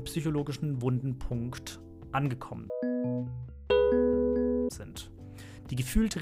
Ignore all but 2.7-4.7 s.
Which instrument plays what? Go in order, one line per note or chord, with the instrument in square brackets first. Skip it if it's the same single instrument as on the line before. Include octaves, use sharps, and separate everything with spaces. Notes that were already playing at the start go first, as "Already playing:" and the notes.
Already playing: [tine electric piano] B4 D#5
B3
B2
C#2
C#2
C#2 G#4 B4
B3
C#2
B3